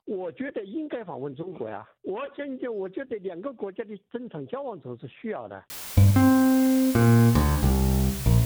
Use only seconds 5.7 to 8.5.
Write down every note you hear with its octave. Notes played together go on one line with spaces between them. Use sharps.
G2
C4
A#2
D2
C2
A#1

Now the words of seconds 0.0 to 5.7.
我觉得应该访问中国呀。我现在我觉得两个国家的正常交往总是需要的。